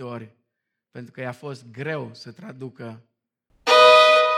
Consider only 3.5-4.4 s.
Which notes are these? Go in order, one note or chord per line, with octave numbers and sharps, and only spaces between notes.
B4 D#5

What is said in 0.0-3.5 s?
ori, pentru că i-a fost greu să traducă